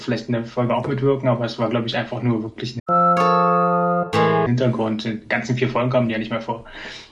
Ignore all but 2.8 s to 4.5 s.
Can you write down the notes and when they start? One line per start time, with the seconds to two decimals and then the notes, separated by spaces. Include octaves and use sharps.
2.89 F3 E6
3.17 A4 C#5 D#6
4.13 A2 E3 G#3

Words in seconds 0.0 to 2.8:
vielleicht in der Folge auch mitwirken, aber es war glaube ich einfach nur wirklich ein